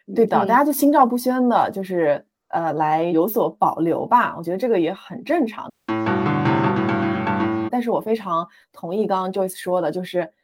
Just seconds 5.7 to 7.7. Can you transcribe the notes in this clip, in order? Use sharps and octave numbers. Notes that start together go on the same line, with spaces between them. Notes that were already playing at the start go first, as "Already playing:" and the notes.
A2
G2 B2
B2 D3
A2 C3
G2 B2
A2
G2
A2
A2
G2
A2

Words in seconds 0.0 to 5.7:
对的，大家就心照不宣的，就是呃，来有所保留吧。我觉得这个也很正常。